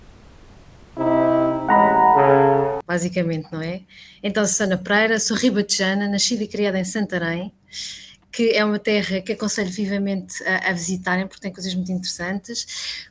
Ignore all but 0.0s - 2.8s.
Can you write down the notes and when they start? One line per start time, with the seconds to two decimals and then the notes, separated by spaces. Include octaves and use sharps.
0.98 C3 D#4 E4
1.69 A1 G#3 F#5 A#5 B5
2.14 C#3 A4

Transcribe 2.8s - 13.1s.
basicamente, não é? Então, Susana Pereira, sou ribatejana, nascida e criada em Santarém, que é uma terra que aconselho vivamente a, a, visitarem, porque tem coisas muito interessantes.